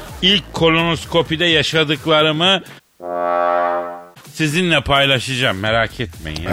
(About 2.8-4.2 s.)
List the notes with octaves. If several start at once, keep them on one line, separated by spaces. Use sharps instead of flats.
F2